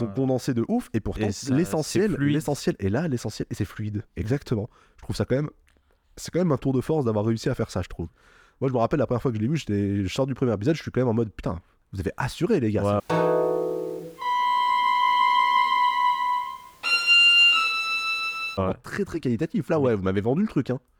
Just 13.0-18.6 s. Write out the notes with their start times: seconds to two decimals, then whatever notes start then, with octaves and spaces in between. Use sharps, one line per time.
13.09 E3 D#4 F#4 A4
14.22 B5 C6
16.84 F6
17.54 E6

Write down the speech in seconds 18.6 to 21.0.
vraiment très très qualitatif là ouais vous m'avez vendu le truc hein